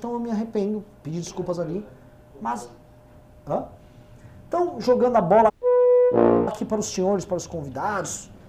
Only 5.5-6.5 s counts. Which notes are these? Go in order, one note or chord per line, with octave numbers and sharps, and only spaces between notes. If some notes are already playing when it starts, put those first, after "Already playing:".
B4
A#1